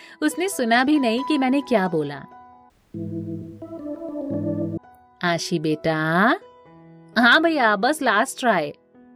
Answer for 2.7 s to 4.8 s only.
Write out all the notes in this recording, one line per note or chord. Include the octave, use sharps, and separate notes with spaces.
G#2 E3
E4
D4
E4
D4
C#4
G#2 E3 D4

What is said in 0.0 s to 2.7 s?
उसने सुना भी नहीं कि मैंने क्या बोला।